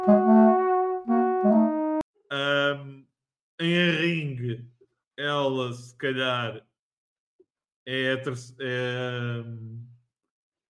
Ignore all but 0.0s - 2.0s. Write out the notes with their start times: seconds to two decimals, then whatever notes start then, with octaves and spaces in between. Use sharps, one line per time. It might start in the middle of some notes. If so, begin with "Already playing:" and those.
Already playing: F#4
0.08 G#3
0.22 A3
1.08 A#3 F#4
1.44 G#3
1.51 A3 D#4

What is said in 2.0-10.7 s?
Um, em ring, ela se calhar é a, é,